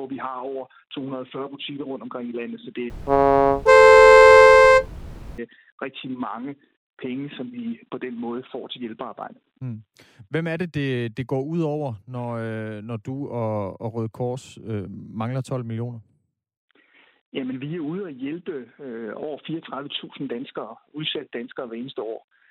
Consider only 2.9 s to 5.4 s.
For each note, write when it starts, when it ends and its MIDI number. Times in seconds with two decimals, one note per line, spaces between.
3.09 3.54 49
3.67 4.80 69
3.67 4.77 72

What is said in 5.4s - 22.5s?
er rigtig mange penge, som vi på den måde får til hjælpearbejde. Mm. Hvem er det, det, det går ud over, når, øh, når du og, og Røde Kors øh, mangler 12 millioner? Jamen, vi er ude og hjælpe øh, over 34.000 danskere, udsatte danskere hver eneste år